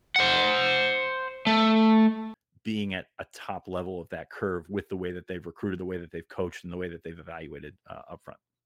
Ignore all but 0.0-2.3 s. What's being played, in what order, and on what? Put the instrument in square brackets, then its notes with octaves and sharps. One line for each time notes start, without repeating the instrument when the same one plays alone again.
[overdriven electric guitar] C5 F#5
A3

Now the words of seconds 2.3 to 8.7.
being at a top level of that curve with the way that they've recruited, the way that they've coached, and the way that they've evaluated uh, up front.